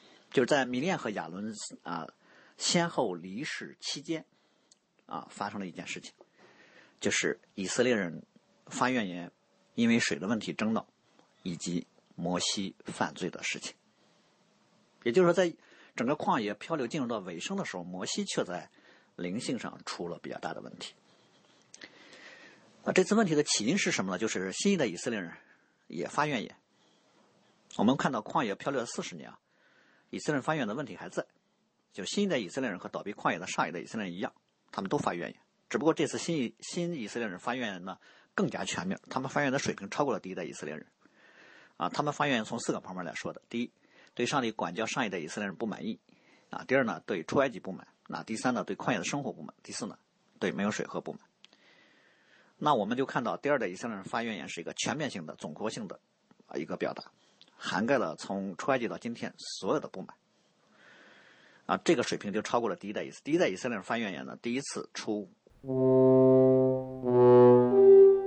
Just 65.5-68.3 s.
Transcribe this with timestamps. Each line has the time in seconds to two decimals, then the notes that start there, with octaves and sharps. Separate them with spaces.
65.66 C3
67.04 B2
67.71 G4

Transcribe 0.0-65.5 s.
就是在米列和亚伦啊先后离世期间啊发生了一件事情，就是以色列人发怨言，因为水的问题争闹，以及摩西犯罪的事情。也就是说，在整个旷野漂流进入到尾声的时候，摩西却在灵性上出了比较大的问题。那这次问题的起因是什么呢？就是新一代以色列人也发怨言。我们看到旷野漂流了四十年啊，以色列人发怨的问题还在。就新一代以色列人和倒闭旷野的上一代以色列人一样，他们都发怨言。只不过这次新新以色列人发怨言呢更加全面，他们发怨的水平超过了第一代以色列人。啊，他们发怨从四个方面来说的：第一。对上帝管教上一代以色列人不满意，啊，第二呢，对出埃及不满，那第三呢，对旷野的生活不满，第四呢，对没有水喝不满。那我们就看到第二代以色列人发怨言是一个全面性的、总括性的啊一个表达，涵盖了从出埃及到今天所有的不满。啊，这个水平就超过了第一代以色第一代以色列人发怨言呢，第一次出